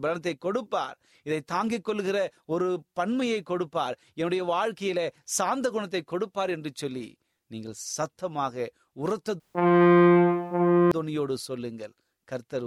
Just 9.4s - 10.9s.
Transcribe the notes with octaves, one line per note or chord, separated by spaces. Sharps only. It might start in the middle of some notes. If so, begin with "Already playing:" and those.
F3
F3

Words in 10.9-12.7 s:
துணியோடு சொல்லுங்கள். கர்த்தர்